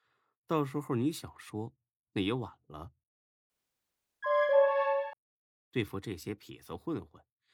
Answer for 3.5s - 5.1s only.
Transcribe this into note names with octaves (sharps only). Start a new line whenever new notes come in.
D5 C6 G#6
C#5 A5